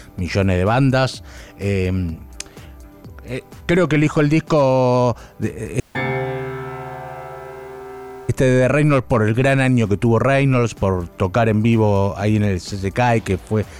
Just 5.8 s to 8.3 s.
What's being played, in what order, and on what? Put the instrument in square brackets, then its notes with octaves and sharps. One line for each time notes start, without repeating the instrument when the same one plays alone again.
[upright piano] D2 C3 G#6 A6 C7 C#7